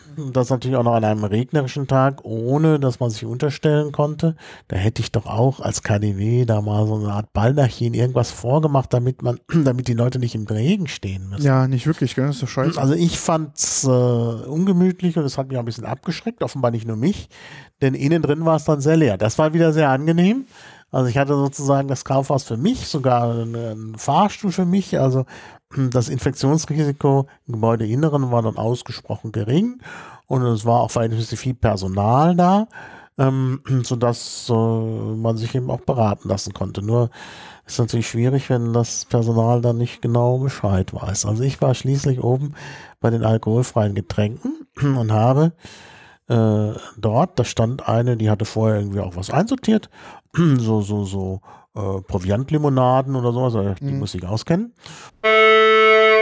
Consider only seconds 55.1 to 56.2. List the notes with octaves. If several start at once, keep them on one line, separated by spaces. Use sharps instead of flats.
A3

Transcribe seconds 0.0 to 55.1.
Und das natürlich auch noch an einem regnerischen Tag, ohne dass man sich unterstellen konnte. Da hätte ich doch auch als KDW da mal so eine Art Baldachin irgendwas vorgemacht, damit man, damit die Leute nicht im Regen stehen müssen. Ja, nicht wirklich, gell? Das ist doch scheiße. Also ich fand's äh, ungemütlich und es hat mich auch ein bisschen abgeschreckt, offenbar nicht nur mich, denn innen drin war es dann sehr leer. Das war wieder sehr angenehm. Also ich hatte sozusagen das Kaufhaus für mich, sogar einen Fahrstuhl für mich. Also das Infektionsrisiko im Gebäudeinneren war dann ausgesprochen gering und es war auch verhältnismäßig viel Personal da, ähm, sodass äh, man sich eben auch beraten lassen konnte. Nur ist natürlich schwierig, wenn das Personal dann nicht genau Bescheid weiß. Also ich war schließlich oben bei den alkoholfreien Getränken und habe äh, dort, da stand eine, die hatte vorher irgendwie auch was einsortiert, so, so, so äh, Proviantlimonaden oder sowas, also die Mhm. muss ich auskennen.